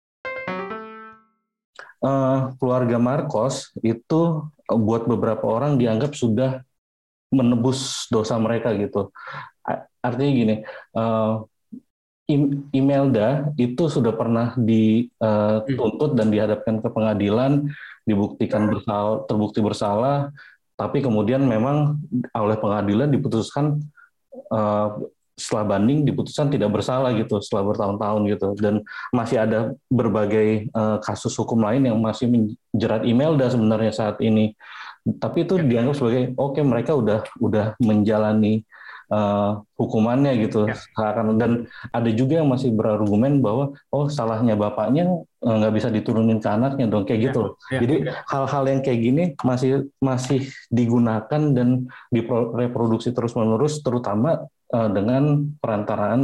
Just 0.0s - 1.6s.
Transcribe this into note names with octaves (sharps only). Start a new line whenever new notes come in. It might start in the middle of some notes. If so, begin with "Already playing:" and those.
C5
C5
F#3
G4
A3